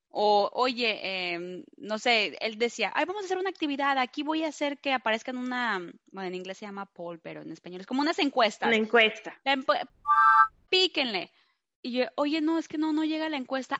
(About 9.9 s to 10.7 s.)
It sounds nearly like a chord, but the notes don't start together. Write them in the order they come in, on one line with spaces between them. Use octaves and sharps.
D6 A5 G6 E6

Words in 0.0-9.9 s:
O, oye, eh, no sé, él decía, ay, vamos a hacer una actividad, aquí voy a hacer que aparezcan una, bueno, en inglés se llama poll, pero en español es como unas encuestas. Una encuesta.